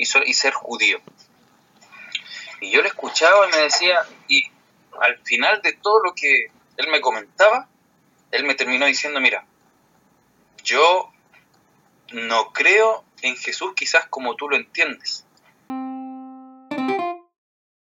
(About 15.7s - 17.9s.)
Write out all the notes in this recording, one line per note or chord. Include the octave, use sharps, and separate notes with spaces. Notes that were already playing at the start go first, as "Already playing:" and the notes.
Already playing: C4
D4
C4
G4
F4